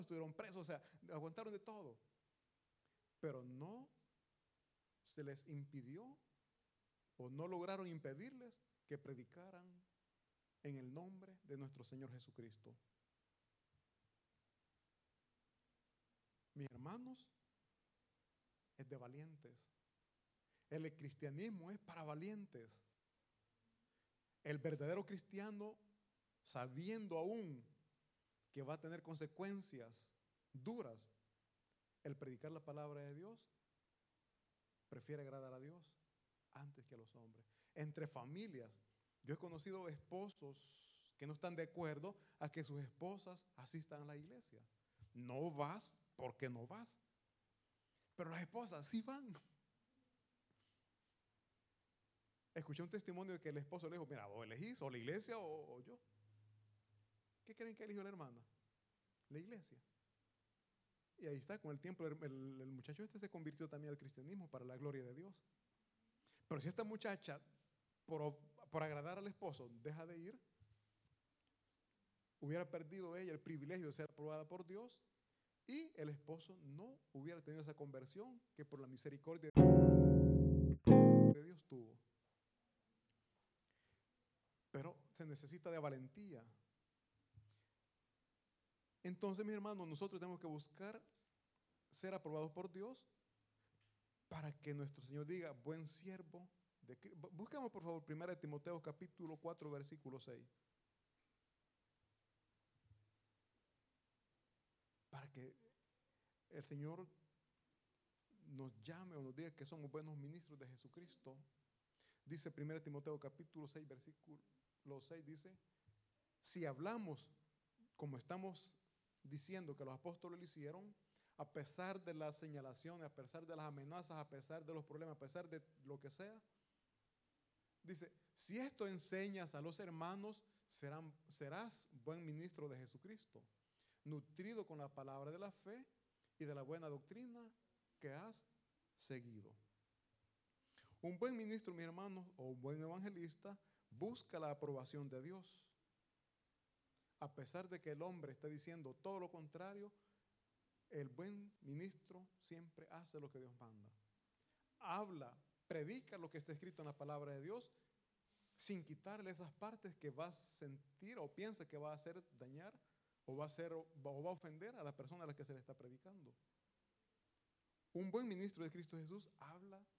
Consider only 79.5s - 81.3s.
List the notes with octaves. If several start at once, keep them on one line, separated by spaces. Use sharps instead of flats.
D#2 C#3 F3 F#3
A#2 D#3 G#3 C4